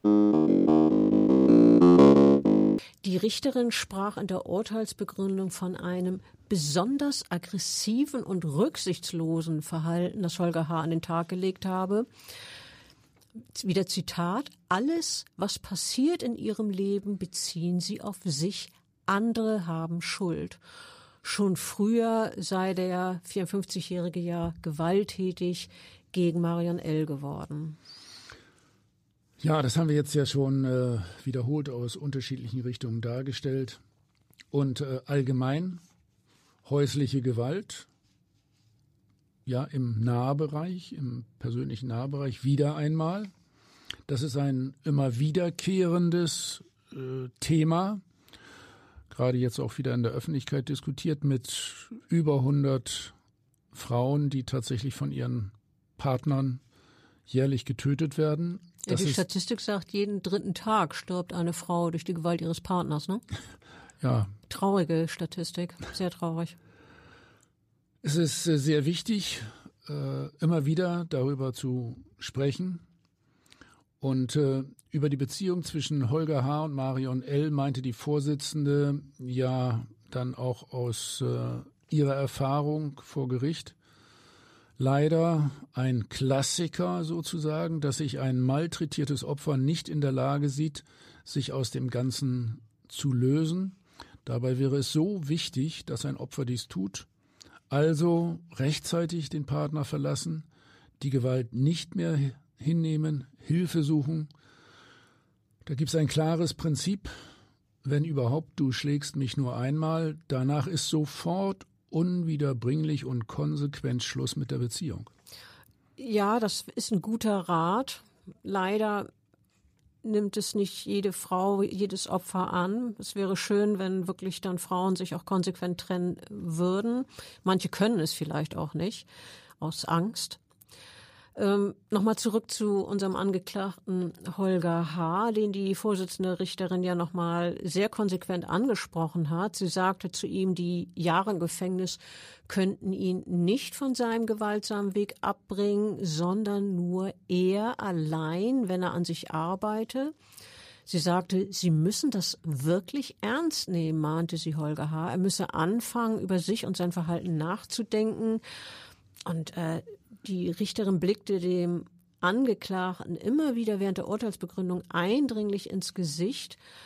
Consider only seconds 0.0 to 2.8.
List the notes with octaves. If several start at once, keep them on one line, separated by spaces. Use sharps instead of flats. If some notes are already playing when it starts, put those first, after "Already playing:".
G#2
D#2
F#1
D#2
G#1
G#1
C2
A#1
F2
C#2
C#2
G#1